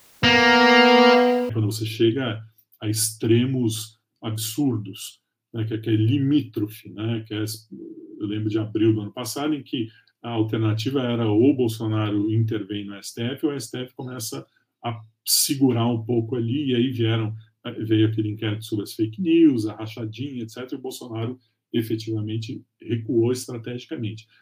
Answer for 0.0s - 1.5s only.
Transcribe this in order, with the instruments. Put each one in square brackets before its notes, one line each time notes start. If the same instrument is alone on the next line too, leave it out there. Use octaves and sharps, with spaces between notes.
[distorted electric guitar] A#3 [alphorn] B3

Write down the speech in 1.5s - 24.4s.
Quando você chega a extremos absurdos, né? que, é, que é limítrofe, né? que é, eu lembro de abril do ano passado, em que a alternativa era ou Bolsonaro intervém no STF ou o STF começa a segurar um pouco ali, e aí vieram, veio aquele inquérito sobre as fake news, a rachadinha, etc., e o Bolsonaro efetivamente recuou estrategicamente.